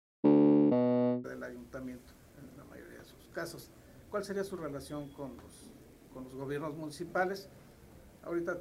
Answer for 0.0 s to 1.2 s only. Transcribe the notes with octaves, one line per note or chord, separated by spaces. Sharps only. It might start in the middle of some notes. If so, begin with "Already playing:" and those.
D2
B2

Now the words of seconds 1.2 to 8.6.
del ayuntamiento en la mayoría de sus casos. ¿Cuál sería su relación con los, con los gobiernos municipales? Ahorita